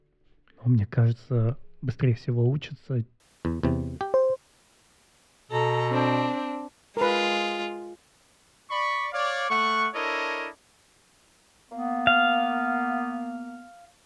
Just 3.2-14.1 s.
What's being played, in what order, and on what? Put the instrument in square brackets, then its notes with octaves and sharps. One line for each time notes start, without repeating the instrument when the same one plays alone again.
[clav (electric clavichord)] E2
E2 C3
G4
[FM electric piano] C5
[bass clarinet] B2 [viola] A4 A#5
[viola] C4 D4
[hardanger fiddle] G#3 F4 [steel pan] A#4 B4
[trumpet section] D5 B5 C#6
C#5 D5 F5
A3 F#5 C#6
D4 E4 A4 A#4 C#5 D#5
[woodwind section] A#3 B3
[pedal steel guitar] F5